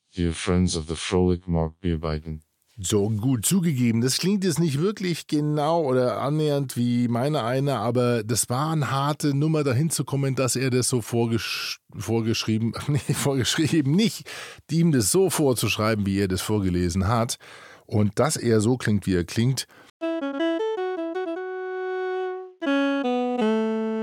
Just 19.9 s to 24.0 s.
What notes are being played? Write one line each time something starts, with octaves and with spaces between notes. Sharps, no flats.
E4
C#4
C#4
E4
A4
F#4
E4
F#4
E4
F#4
E4
C#4
B3
B3
A3